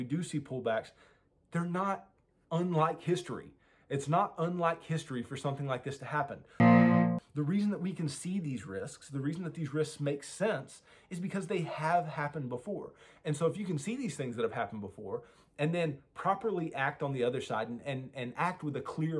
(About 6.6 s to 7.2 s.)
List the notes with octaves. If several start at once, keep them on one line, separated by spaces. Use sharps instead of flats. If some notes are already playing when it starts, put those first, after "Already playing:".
Already playing: A#2 F3